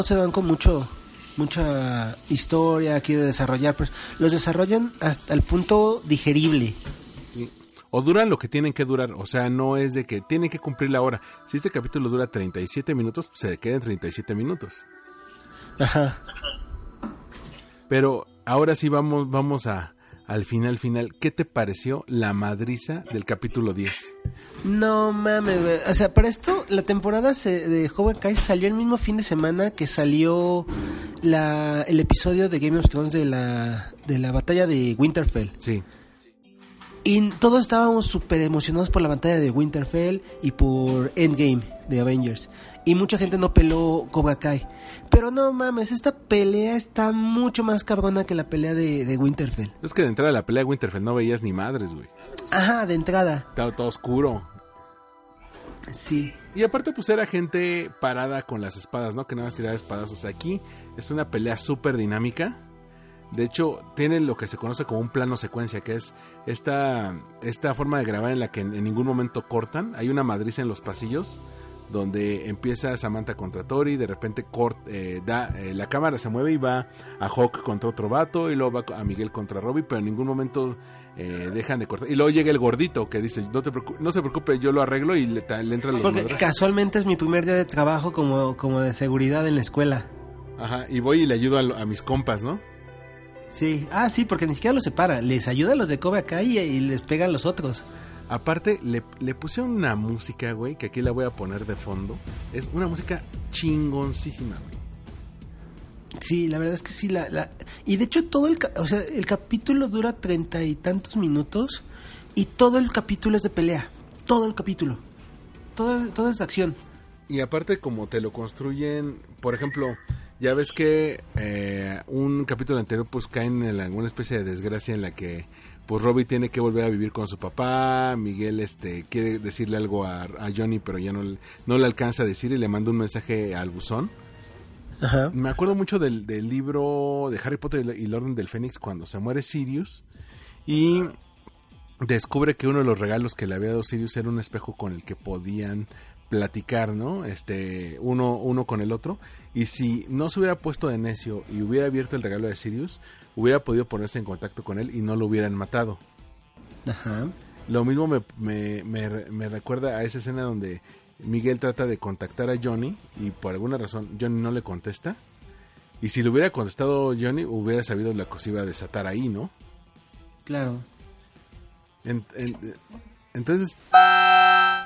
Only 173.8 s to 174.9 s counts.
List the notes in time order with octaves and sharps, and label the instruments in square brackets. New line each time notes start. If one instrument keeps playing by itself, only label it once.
[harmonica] F#3 G5 E6 [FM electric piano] F#5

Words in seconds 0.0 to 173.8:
se dan con mucho mucha historia aquí de desarrollar, pues los desarrollan hasta el punto digerible. O duran lo que tienen que durar, o sea, no es de que tienen que cumplir la hora. Si este capítulo dura 37 minutos, se queden 37 minutos. Ajá. Pero ahora sí vamos, vamos a, al final final. ¿Qué te pareció la madriza del capítulo 10? No mames, güey. O sea, para esto, la temporada se, de Joven Kai salió el mismo fin de semana que salió la, el episodio de Game of Thrones de la, de la batalla de Winterfell. Sí. Y todos estábamos súper emocionados por la batalla de Winterfell y por Endgame de Avengers. Y mucha gente no peló Cobra Kai. Pero no mames, esta pelea está mucho más cabrona que la pelea de, de Winterfell. Es que de entrada de la pelea de Winterfell no veías ni madres, güey. Ajá, de entrada. Estaba todo oscuro. Sí. Y aparte, pues era gente parada con las espadas, ¿no? Que nada más tiraba espadas. O sea, aquí es una pelea súper dinámica. De hecho, tiene lo que se conoce como un plano secuencia, que es esta, esta forma de grabar en la que en, en ningún momento cortan. Hay una madriz en los pasillos donde empieza Samantha contra Tori, de repente cort, eh, da, eh, la cámara se mueve y va a Hawk contra otro vato, y luego va a Miguel contra Robbie, pero en ningún momento eh, dejan de cortar. Y luego llega el gordito que dice, no, te no se preocupe, yo lo arreglo y le, le entran los Porque casualmente es mi primer día de trabajo como, como de seguridad en la escuela. Ajá, y voy y le ayudo a, a mis compas, ¿no? Sí, ah, sí, porque ni siquiera los separa. Les ayuda a los de Kobe acá y, y les pega a los otros. Aparte, le, le pusieron una música, güey, que aquí la voy a poner de fondo. Es una música chingoncísima, güey. Sí, la verdad es que sí. La, la... Y de hecho, todo el, o sea, el capítulo dura treinta y tantos minutos. Y todo el capítulo es de pelea. Todo el capítulo. Todo, todo es de acción. Y aparte, como te lo construyen, por ejemplo, ya ves que eh, un capítulo anterior, pues caen en alguna especie de desgracia en la que, pues Robbie tiene que volver a vivir con su papá. Miguel, este, quiere decirle algo a, a Johnny, pero ya no, no le alcanza a decir y le manda un mensaje al buzón. Ajá. Me acuerdo mucho del, del libro de Harry Potter y el Orden del Fénix cuando se muere Sirius y descubre que uno de los regalos que le había dado Sirius era un espejo con el que podían platicar, ¿no? Este, uno, uno con el otro. Y si no se hubiera puesto de necio y hubiera abierto el regalo de Sirius, hubiera podido ponerse en contacto con él y no lo hubieran matado. Ajá. Lo mismo me, me, me, me recuerda a esa escena donde Miguel trata de contactar a Johnny y por alguna razón Johnny no le contesta. Y si le hubiera contestado Johnny, hubiera sabido la se iba a desatar ahí, ¿no? Claro. En- en- entonces,